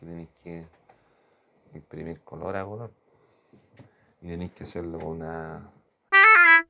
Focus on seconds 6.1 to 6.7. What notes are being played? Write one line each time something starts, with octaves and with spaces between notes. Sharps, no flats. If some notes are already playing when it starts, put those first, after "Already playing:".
G4
A4
F4
E4